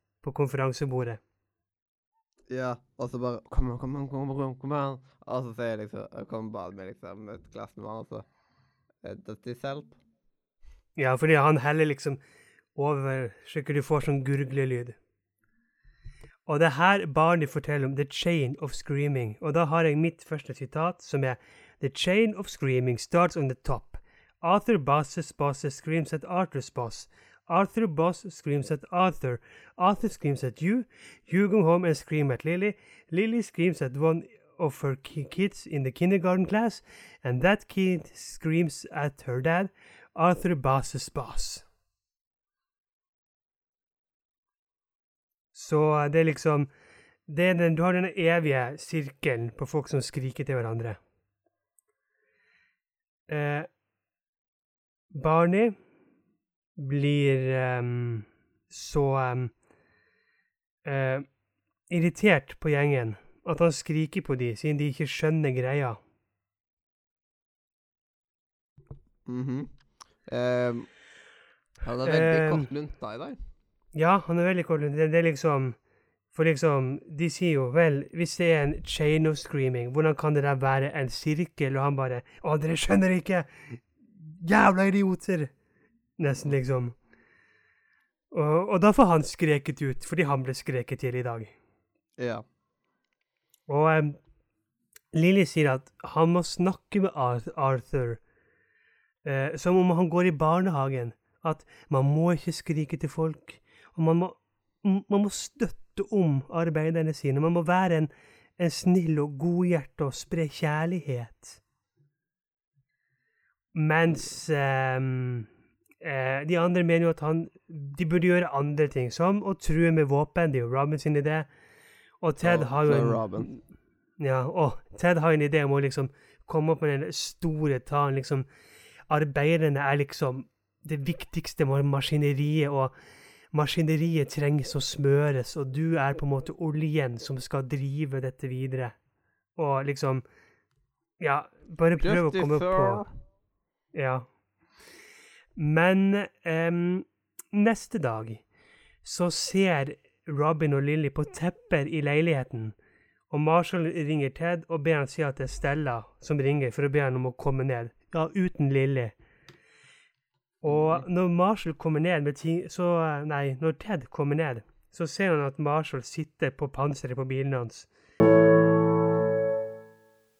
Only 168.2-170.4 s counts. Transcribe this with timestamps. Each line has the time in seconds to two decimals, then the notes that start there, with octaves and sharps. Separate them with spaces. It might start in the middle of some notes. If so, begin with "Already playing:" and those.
Already playing: A2 E3 A4 C#5